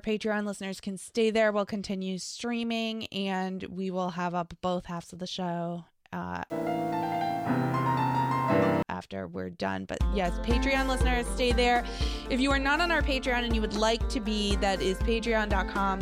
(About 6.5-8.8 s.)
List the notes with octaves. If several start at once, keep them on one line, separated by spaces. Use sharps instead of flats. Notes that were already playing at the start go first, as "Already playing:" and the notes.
Already playing: A1 A2 E3 A#3 D4 E5
F5
A5
G5
F5
G5
F1 E2 C3
C6
A#5
A5
A#5
C6
G2 E3 A#3 D4 E5
D5